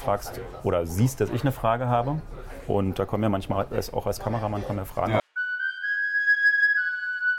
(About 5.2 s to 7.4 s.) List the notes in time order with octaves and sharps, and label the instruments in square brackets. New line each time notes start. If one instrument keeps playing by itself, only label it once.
[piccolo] F#6
G6
G#6
F#6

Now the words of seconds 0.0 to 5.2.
fragst oder siehst, dass ich eine Frage habe. Und da kommen ja manchmal auch als Kameramann kommen ja Fragen Ja.